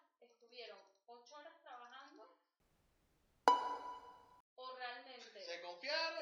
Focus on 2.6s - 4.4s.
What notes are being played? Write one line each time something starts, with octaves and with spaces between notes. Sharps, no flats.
B5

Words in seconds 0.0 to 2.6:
estuvieron ocho horas trabajando